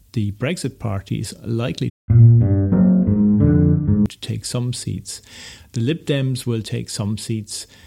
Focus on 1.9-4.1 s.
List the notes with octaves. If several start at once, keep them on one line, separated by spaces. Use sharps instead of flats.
A#2
G2
F#3 A#3 C4
G#2
F2 D3
G#2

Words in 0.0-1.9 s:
the Brexit party is likely